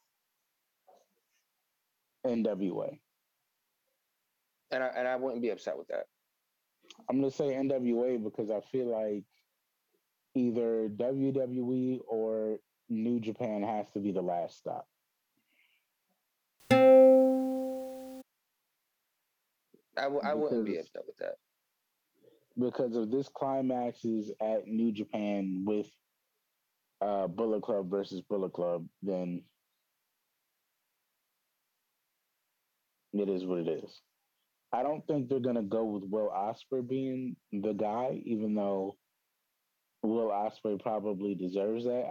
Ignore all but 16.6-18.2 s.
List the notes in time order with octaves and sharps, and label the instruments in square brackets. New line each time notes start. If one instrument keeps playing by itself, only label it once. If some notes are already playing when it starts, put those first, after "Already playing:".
[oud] C4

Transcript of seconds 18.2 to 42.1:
I w- I wouldn't be upset with that. Because if this climax is at New Japan with uh, Bullet Club versus Bullet Club, then It is what it is. I don't think they're gonna go with Will Ospreay being the guy, even though Will Ospreay probably deserves that.